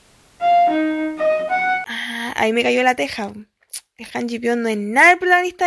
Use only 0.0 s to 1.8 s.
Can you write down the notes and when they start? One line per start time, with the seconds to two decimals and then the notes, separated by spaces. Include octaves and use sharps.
0.41 F5
0.69 D#4
1.18 D#5
1.50 F#5